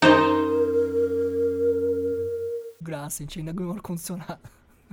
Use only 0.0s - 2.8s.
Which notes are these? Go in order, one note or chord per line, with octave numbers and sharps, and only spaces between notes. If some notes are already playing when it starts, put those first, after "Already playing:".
F#2 D#4 A#4 C5 D#5